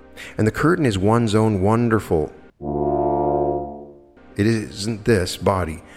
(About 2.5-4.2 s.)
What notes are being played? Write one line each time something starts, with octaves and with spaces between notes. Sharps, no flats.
D2 F4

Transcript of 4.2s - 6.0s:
It isn't this body.